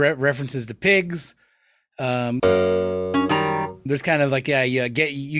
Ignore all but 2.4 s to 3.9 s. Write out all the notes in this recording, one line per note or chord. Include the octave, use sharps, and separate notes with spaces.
F#2 A#3
C#4
D#3 G3 A#5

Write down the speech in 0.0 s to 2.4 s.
re- references to pigs. Um,